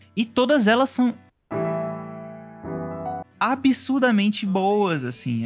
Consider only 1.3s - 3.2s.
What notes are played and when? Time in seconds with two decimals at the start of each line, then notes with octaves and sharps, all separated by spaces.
1.51 A2 E3 G3 E5
1.65 E5
2.63 F#2 E3 G3 B3
2.91 E5
3.06 F#5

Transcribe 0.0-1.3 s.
E todas elas são